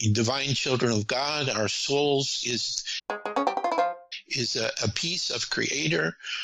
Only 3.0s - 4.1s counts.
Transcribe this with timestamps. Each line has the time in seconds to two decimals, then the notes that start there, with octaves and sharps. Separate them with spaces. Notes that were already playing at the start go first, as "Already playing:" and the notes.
3.10 G#3
3.25 G#3
3.36 C#3 C#4
3.47 G3 G4
3.57 G4
3.64 F4
3.72 E4
3.78 F3 F4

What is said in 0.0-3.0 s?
divine children of God, our souls is